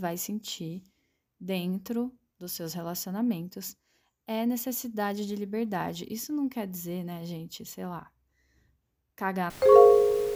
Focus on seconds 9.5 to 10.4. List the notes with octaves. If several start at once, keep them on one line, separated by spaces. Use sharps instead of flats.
G#4 A#4 C5 F5 C#6